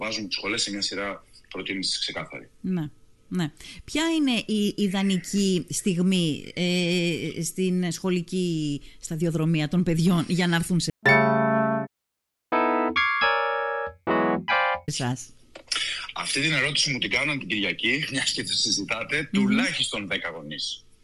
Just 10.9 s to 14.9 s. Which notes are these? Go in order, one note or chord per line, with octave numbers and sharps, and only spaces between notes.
C#3 G3 A3 A6 C#7
B3 D#4 E4 A4
C#6 D6 F6 G#6 C7
A#4 C#5 D5 G#5 E6 G#6
E3 F#3 G#3 B3 F#4
C5 D5 F5 G5 G#5 B5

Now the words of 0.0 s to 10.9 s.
Βάζουμε τις σχολές σε μια σειρά προτίμηση ξεκάθαρη. Ναι. Ναι. Ποια είναι η ιδανική στιγμή ε, στην σχολική σταδιοδρομία των παιδιών για να έρθουν σε